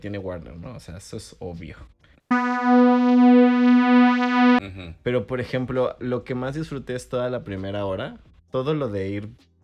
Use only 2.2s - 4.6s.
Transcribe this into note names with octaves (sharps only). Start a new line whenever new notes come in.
B3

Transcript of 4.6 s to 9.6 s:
Pero, por ejemplo, lo que más disfruté es toda la primera hora. Todo lo de ir